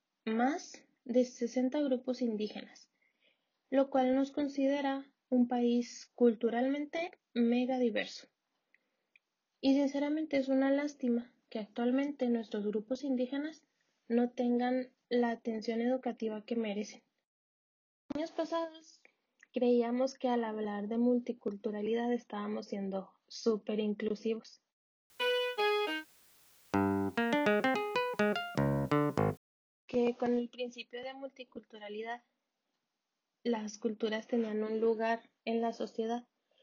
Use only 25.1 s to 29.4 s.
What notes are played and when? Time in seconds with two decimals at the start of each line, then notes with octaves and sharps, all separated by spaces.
25.20 B4
25.58 G#4
25.87 D#4
26.74 G2
27.17 A#3
27.33 D4
27.46 G#3
27.64 C4
27.75 G#4
27.96 B4
28.19 G#3
28.36 F5
28.58 C#2
28.91 D3
29.17 G#1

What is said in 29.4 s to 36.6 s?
que con el principio de multiculturalidad las culturas tenían un lugar en la sociedad.